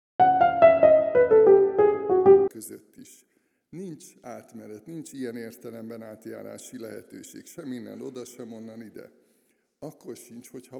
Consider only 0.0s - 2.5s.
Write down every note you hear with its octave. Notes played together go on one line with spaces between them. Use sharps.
F#5
F5
E5
D#5
B4
A4
G4
G#4
F#4
G4